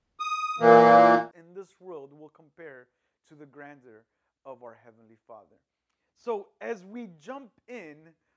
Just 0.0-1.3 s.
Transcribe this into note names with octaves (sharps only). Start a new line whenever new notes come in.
D#6
A#2 E3 A#3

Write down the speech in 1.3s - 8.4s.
in this world will compare to the grandeur of our Heavenly Father. So, as we jump in